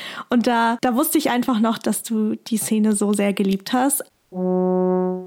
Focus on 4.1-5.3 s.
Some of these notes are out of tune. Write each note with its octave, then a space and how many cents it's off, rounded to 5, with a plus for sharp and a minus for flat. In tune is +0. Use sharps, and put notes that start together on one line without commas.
F#3 -15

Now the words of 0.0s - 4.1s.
Und da, da wusste ich einfach noch, dass du die Szene so sehr geliebt hast.